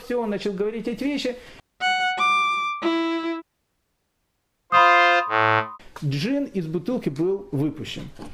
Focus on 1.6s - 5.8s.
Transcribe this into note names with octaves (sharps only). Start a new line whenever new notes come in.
F#5
D6
E4
F4 C5 B5 C6 D#6
A2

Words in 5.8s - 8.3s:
джин из бутылки был выпущен.